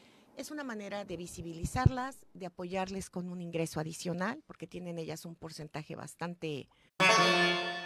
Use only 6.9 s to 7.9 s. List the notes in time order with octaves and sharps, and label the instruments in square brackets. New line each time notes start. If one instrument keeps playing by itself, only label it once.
[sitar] F#3
A3
F3